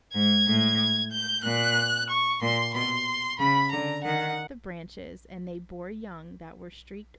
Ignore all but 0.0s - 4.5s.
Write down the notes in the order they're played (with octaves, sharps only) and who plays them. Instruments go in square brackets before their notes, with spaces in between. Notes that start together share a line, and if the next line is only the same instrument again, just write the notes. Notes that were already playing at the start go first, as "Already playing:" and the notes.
[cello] G#2 [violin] G#6
[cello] A2
[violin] G6
[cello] A#2 [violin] F#6
[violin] C#6
[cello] A#2 [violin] C6
[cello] B2 [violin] C6
[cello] C#3 [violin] B5
[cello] D3 [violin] A#5
[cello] D#3 [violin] F#5